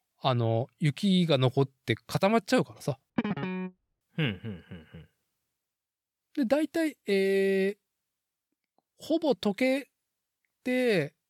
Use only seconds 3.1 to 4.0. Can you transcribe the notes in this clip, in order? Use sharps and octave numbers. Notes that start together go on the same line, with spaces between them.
A#3
G#3
F3
C#3
F#3